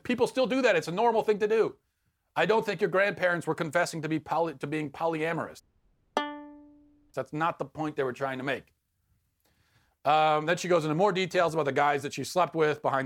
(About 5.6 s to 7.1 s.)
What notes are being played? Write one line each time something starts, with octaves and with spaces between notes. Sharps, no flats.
D4